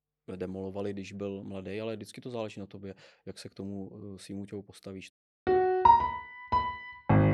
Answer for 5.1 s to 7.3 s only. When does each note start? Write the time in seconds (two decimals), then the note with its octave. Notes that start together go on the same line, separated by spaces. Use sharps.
5.47 F#4
5.85 A#5
6.00 B5
6.52 B5
7.09 G#1